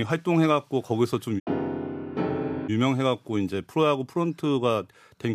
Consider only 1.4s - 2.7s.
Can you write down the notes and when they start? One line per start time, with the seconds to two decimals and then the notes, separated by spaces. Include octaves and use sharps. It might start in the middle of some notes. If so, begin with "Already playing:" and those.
1.47 F#1 F#2 D#3 G3 B3 F4
2.17 F#1 F2 C3 D#3 F#3 A4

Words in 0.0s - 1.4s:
활동해갖고 거기서 좀